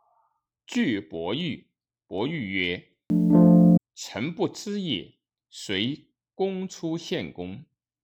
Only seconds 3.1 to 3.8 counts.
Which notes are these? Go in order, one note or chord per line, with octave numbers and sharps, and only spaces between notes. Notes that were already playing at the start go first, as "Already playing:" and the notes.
Already playing: F3 A3 D4
F3 A3 D4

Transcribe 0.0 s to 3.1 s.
具伯玉，伯玉曰。